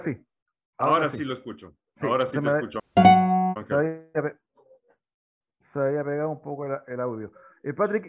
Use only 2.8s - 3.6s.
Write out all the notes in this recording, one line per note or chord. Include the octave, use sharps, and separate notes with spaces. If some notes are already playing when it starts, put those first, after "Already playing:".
F#3 F5
F#5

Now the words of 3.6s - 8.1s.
Ángel. Se había, se había, pegado un poco el, el audio. Eh, Patrick,